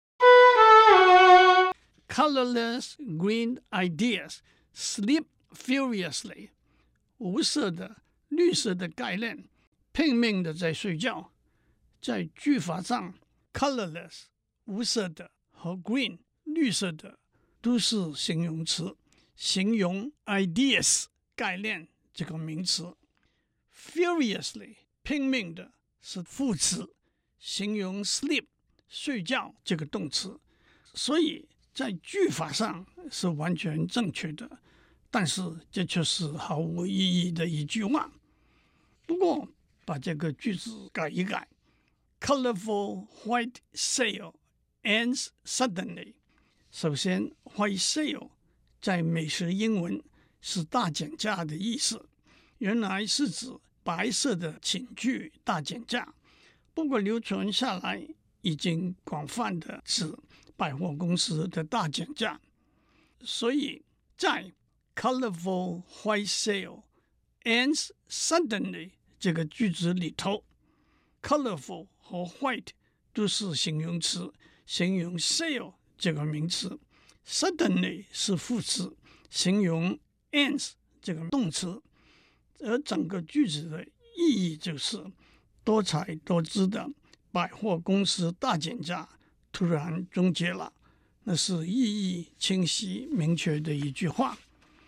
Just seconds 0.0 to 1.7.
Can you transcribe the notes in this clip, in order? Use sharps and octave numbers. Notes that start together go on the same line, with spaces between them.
B4
A4
F#4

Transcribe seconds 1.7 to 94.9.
：“Colorless green ideas sleep furiously。” 无色的绿色的概念拼命的在睡觉。在句法上，colorless 无色的和 green 绿色的 都是形容词，形容 ideas 概念这个名词。Furiously 拼命的是副词，形容 sleep 睡觉这个动词。所以在句法上是完全正确的，但是这却是毫无意义的一句话。不过把这个句子改一改。Colorful white sale ends suddenly。首先，white sale 在美式英文是大减价的意思，原来是指白色的寝具大减价。不过流传下来，已经广泛的指百货公司的大减价。所以在 colorful white sale ends suddenly 这个句子里头，colorful。和 white 都是形容词，形容 sale 这个名词；suddenly 是副词，形容 ends 这个动词。而整个句子的意义就是多彩多姿的百货公司大减价突然终结了，那是意义清晰明确的一句话。